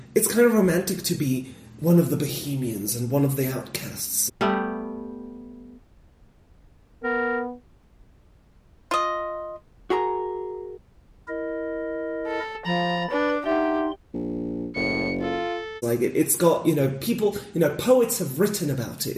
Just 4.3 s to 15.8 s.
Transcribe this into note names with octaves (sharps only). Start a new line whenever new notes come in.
G3 A3 B3 G4
B3 A#4
F4 D#5
F#4 G#4 A#4 A#5
E4 A#4 D#5
A4
F3 A#5 B5 A6
D4 B4
D#4 G4 E5 F#5 C6
A#1
F#1 A2 C#7
F4 A4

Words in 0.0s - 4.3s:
It's kind of romantic to be one of the bohemians and one of the outcasts.